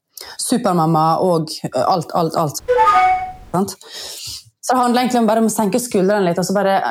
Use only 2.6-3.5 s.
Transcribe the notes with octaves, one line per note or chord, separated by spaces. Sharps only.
B4
A5
D#6
F#5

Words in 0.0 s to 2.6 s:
supermamma og alt, alt, alt.